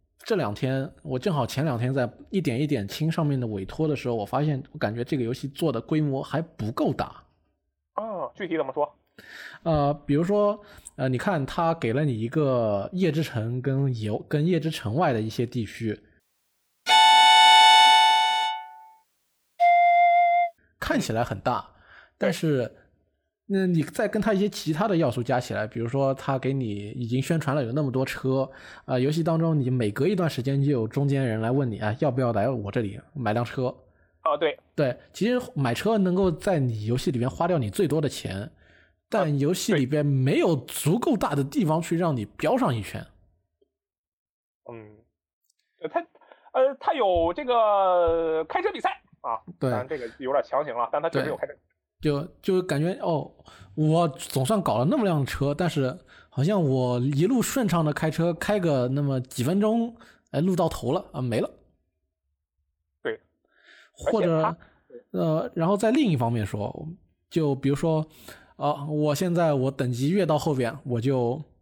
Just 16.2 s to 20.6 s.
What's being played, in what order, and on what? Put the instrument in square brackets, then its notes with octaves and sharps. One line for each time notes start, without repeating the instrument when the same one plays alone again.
[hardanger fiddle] F#5 A5
[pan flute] F5